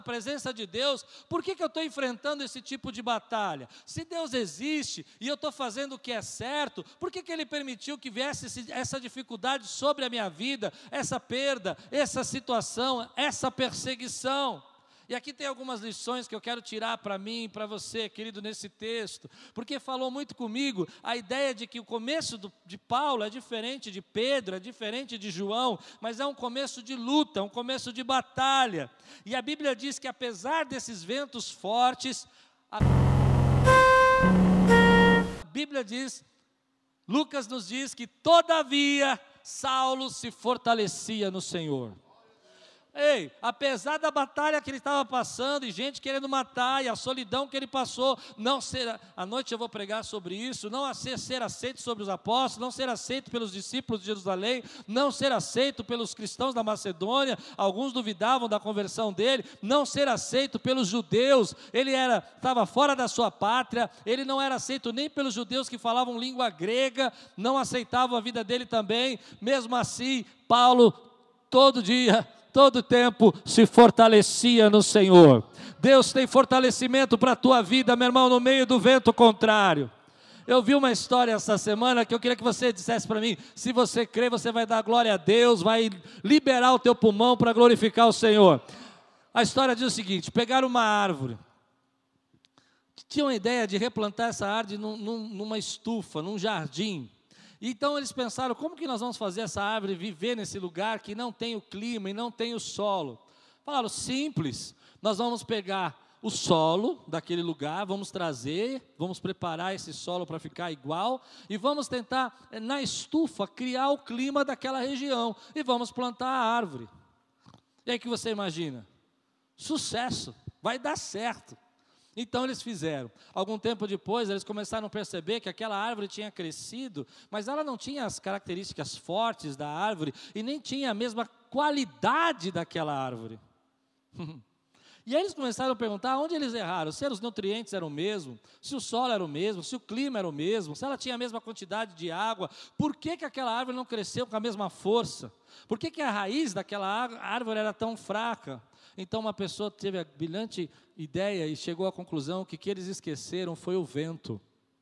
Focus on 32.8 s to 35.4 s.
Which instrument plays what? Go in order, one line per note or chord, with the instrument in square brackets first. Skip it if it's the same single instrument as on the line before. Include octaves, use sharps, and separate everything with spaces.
[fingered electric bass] F1 C2
[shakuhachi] C5
[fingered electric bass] D#1 F#3
[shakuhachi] A#4